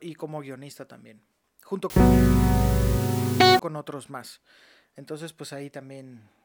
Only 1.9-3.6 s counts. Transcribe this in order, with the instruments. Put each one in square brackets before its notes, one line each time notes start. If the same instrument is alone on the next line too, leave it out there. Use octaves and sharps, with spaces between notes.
[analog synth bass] A#1 [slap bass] G#2 C3 [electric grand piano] F#3 B3
[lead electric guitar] F#4